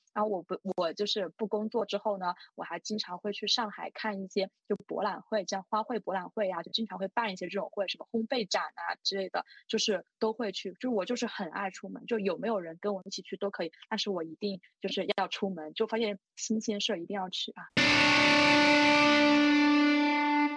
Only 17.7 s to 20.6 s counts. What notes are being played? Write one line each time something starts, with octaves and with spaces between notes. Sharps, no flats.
D4 C#5